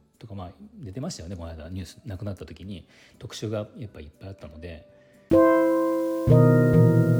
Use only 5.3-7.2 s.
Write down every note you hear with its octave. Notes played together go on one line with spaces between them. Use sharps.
E4 C5
B2 D#3 A#4 D#5
A#2 E3 A#4